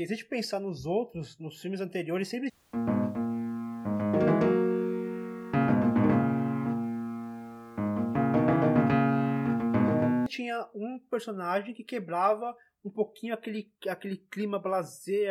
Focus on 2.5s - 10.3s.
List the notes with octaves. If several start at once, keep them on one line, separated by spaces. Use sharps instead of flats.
A#2
G#2 B2
A#2
G#2
G#2
D#3 F#3
A#3
E3 G#3
F#3 A#3
A#2 C#3
G#2 B2
A#2
G#2 B2
D#3
A#2 C#3
A#2
G#2
A#2
A#2 C#3
B2 D#3
C#3 E3
B2 D#3
A#2 C#3
A#2 C#3
A#2
A#2
G#2 B2
B2 D#3
B2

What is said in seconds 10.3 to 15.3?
tinha um personagem que quebrava um pouquinho aquele, aquele clima blazer,